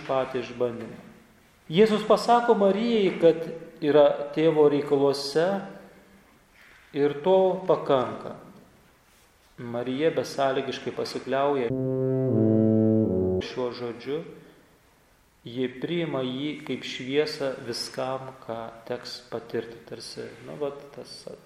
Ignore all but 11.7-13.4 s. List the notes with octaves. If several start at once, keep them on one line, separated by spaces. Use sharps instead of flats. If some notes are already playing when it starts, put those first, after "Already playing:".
Already playing: C3
A2
F#2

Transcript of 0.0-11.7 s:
patį išbandymą. Jėzus pasako Marijai, kad yra tėvo reikaluose ir to pakanka. Marija besąlygiškai pasikliauja